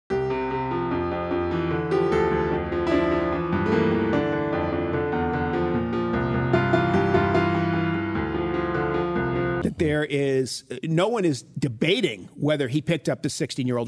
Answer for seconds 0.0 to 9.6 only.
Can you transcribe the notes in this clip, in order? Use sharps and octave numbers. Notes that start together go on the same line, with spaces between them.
C2 G4
C3
C3
F3
F2
F2
F2
E3
D3
F3 G4
D2 A4
D2
F2
F3
E4
F3 D4
F3
E3
G2
A3
E3 A#3
E3
D3 D4
D3
F2
F2
D3
E2
D3
F3
A#2
F3
C2
C2
G2 F4
E3 F4
G2 G4
G2 F4
E3 F4
E3
E3
E3
D2
F3
F3
D3
F3
C2
F3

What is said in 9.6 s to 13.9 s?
that there is, no one is debating whether he picked up the 16 year old